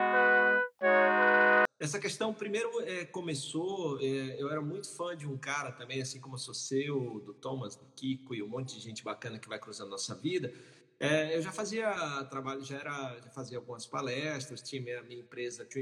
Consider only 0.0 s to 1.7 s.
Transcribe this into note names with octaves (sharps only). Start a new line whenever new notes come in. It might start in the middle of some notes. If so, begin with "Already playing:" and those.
Already playing: G#3 B3 F#4
B4
G#3 D#4 F#4 C#5
B4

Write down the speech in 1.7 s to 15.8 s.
Essa questão, primeiro, é, começou. É, eu era muito fã de um cara também, assim como eu sou seu, do Thomas, do Kiko e um monte de gente bacana que vai cruzando nossa vida. É, eu já fazia trabalho, já era, já fazia algumas palestras, tinha minha, empresa, tinha